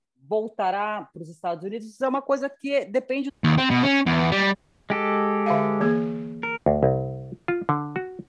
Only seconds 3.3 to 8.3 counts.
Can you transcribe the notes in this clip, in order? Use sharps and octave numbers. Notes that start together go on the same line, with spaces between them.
D#2
C4
B2
C#4
E2
G3
G#3 G4 A4
D3 E5 F5
E3 A#3 G#4
A#4
D2
C2
F4
D3
F#4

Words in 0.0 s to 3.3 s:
voltará para os Estados Unidos, é uma coisa que depende